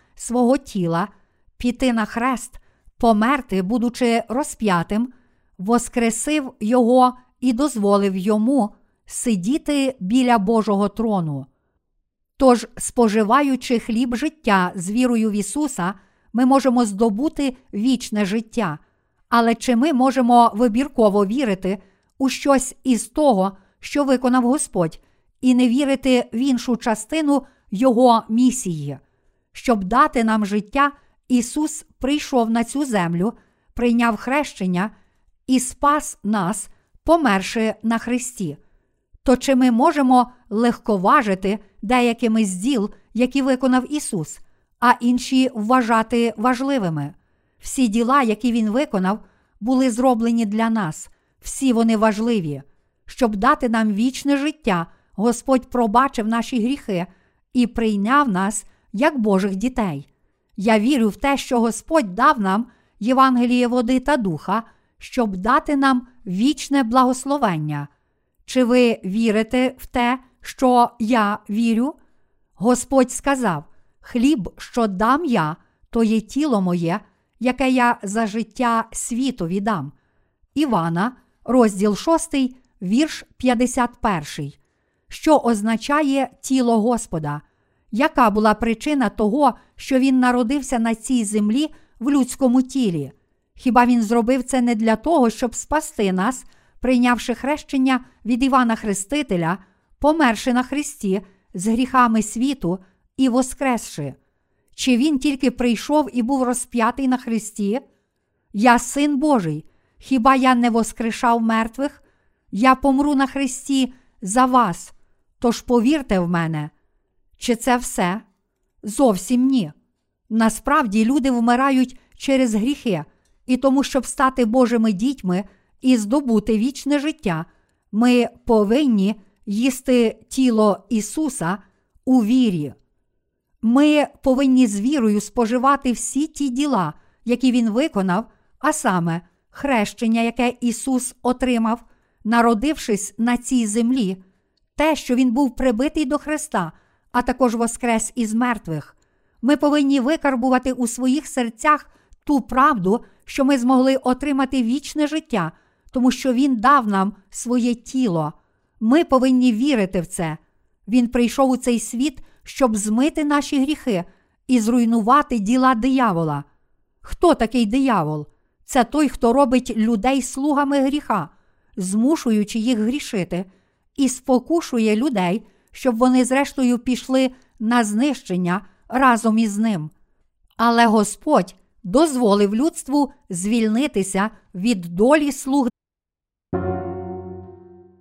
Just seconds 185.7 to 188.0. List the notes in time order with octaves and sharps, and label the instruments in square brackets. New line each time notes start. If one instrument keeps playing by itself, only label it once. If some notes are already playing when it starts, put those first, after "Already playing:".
[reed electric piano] F#2 F#3 F4 F#4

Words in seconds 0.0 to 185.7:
свого тіла, піти на хрест, померти, будучи розп'ятим, воскресив його і дозволив йому сидіти біля Божого трону. Тож, споживаючи хліб життя з вірою в Ісуса, ми можемо здобути вічне життя. Але чи ми можемо вибірково вірити у щось із того, що виконав Господь, і не вірити в іншу частину Його місії. Щоб дати нам життя, Ісус прийшов на цю землю, прийняв хрещення і спас нас, померши на Христі. То чи ми можемо легковажити деякими з діл, які виконав Ісус, а інші вважати важливими? Всі діла, які Він виконав, були зроблені для нас, всі вони важливі. Щоб дати нам вічне життя, Господь пробачив наші гріхи і прийняв нас як Божих дітей. Я вірю в те, що Господь дав нам Євангеліє води та духа, щоб дати нам вічне благословення. Чи ви вірите в те, що я вірю? Господь сказав: Хліб, що дам я, то є тіло моє, яке я за життя світу віддам. Івана, розділ 6, вірш 51, що означає тіло Господа. Яка була причина того, що він народився на цій землі в людському тілі? Хіба він зробив це не для того, щоб спасти нас, прийнявши хрещення від Івана Хрестителя, померши на Христі з гріхами світу і воскресши? Чи він тільки прийшов і був розп'ятий на Христі? Я син Божий, хіба я не воскрешав мертвих? Я помру на Христі за вас, тож повірте в мене. Чи це все? Зовсім ні. Насправді люди вмирають через гріхи, і тому, щоб стати Божими дітьми і здобути вічне життя, ми повинні їсти тіло Ісуса у вірі. Ми повинні з вірою споживати всі ті діла, які Він виконав, а саме хрещення, яке Ісус отримав, народившись на цій землі, те, що Він був прибитий до Христа, а також воскрес із мертвих. Ми повинні викарбувати у своїх серцях ту правду, що ми змогли отримати вічне життя, тому що Він дав нам своє тіло. Ми повинні вірити в це. Він прийшов у цей світ, щоб змити наші гріхи і зруйнувати діла диявола. Хто такий диявол? Це той, хто робить людей слугами гріха, змушуючи їх грішити, і спокушує людей, щоб вони, зрештою, пішли на знищення разом із ним. Але Господь дозволив людству звільнитися від долі слуг